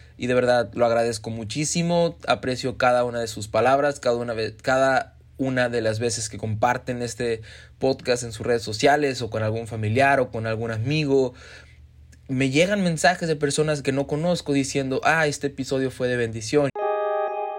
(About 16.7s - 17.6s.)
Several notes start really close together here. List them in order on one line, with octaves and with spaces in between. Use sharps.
G#4 D#5 G4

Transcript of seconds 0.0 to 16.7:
Y de verdad lo agradezco muchísimo. Aprecio cada una de sus palabras, cada una, cada una de las veces que comparten este podcast en sus redes sociales o con algún familiar o con algún amigo me llegan mensajes de personas que no conozco diciendo, ah, este episodio fue de bendición